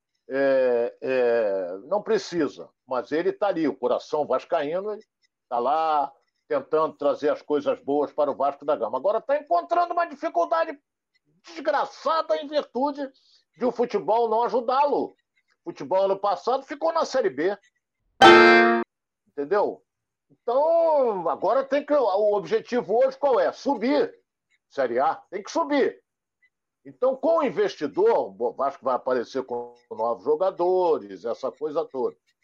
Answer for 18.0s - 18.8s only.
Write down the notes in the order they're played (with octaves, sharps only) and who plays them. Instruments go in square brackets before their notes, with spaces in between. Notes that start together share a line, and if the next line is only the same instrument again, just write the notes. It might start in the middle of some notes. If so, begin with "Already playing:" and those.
[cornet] A#3 [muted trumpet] C4 [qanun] F4 D#5 [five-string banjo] A4 G5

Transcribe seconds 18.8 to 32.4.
Entendeu? Então, agora tem que. O objetivo hoje qual é? Subir. Série A. Tem que subir. Então, com o investidor, o Vasco vai aparecer com novos jogadores, essa coisa toda.